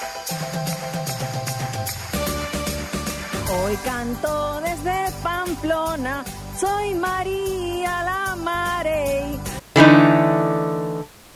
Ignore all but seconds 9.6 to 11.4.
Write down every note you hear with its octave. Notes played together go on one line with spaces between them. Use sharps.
D3 E3 A3 D#4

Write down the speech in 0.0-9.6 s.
Hoy canto desde Pamplona, soy María la Marey.